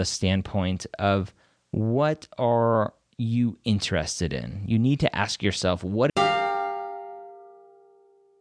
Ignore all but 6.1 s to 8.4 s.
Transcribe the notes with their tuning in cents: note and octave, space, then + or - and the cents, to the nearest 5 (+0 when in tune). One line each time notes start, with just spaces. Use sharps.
G4 +20 A#4 -25 F5 +0